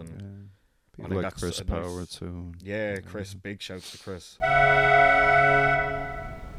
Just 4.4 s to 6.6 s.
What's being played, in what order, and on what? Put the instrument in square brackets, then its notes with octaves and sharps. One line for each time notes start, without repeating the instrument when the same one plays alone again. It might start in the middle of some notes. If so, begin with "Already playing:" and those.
[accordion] C#3 E5 F#5